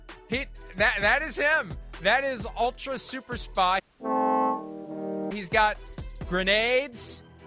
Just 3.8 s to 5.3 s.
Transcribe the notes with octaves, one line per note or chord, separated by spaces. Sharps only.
D#2 D#3 G3 A3 C4
D#2 D#3 G3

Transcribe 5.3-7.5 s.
He's got grenades.